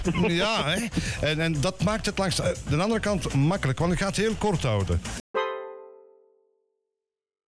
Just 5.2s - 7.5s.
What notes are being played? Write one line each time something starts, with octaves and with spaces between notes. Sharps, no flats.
G4 A4 C5 B5 C6 D#6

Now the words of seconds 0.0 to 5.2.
ja, hè. En, en dat maakt het langs de andere kant makkelijk, want ik ga het heel kort houden.